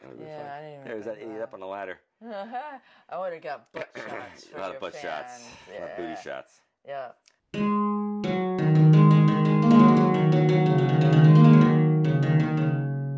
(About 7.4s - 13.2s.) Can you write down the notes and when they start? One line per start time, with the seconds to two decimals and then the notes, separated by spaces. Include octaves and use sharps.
7.54 G#3
8.24 F#3
8.58 D#3
8.75 D#3
8.93 G#3
9.11 G#3
9.28 D#3
9.45 G#3
9.62 A#3
9.71 G#3
9.79 F#3
9.88 G#3
9.97 F#3
10.14 D#3
10.32 F#3
10.49 F#3
10.66 C#3
10.78 F#3
10.89 D#3
11.01 C#3
11.13 D#3
11.24 G#3
11.35 A#3
11.44 G#3
11.53 F#3
11.61 D#3
12.04 C#3
12.23 D#3
12.40 D#3
12.57 C#3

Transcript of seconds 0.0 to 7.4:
Would've Yeah, fun. I didn't even There's that idiot that. up on the ladder. I would have got butt shots for A lot of butt fans. shots, a lot of booty shots. Yeah.